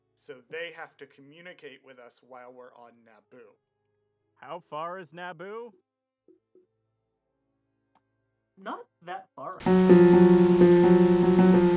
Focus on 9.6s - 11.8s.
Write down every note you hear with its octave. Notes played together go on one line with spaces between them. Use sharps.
F#3
F3
F#3
F3
F#3
F#3
F#3
F3